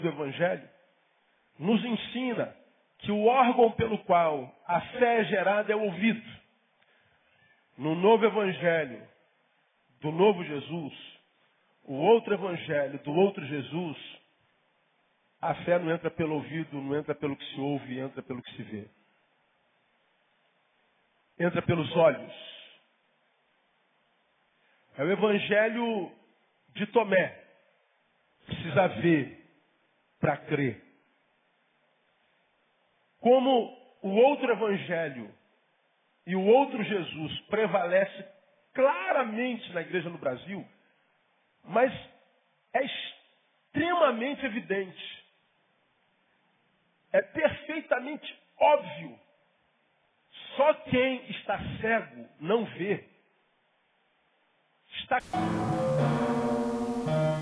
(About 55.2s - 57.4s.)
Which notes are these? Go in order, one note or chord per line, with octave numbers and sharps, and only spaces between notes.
F2 A2 E4 F#5
D3 C5
A#3 B3 F#4 A#4 D5
D#3 D#5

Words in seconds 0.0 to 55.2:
do Evangelho nos ensina que o órgão pelo qual a fé é gerada é o ouvido. No novo Evangelho do novo Jesus, o outro Evangelho do outro Jesus, a fé não entra pelo ouvido, não entra pelo que se ouve, entra pelo que se vê. Entra pelos olhos. É o evangelho de Tomé. Precisa ver para crer. Como o outro evangelho e o outro Jesus prevalece claramente na igreja no Brasil, mas é extremamente evidente é perfeitamente óbvio. Só quem está cego não vê. Está